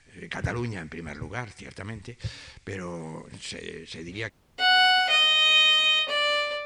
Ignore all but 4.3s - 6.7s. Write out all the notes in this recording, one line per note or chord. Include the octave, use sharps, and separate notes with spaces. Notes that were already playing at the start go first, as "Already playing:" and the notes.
F#5
D#5
D5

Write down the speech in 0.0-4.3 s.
eh, Cataluña en primer lugar, ciertamente, pero se, diría